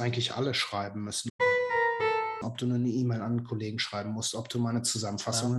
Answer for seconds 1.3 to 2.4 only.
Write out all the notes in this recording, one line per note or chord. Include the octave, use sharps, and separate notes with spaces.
B4
A#4
A4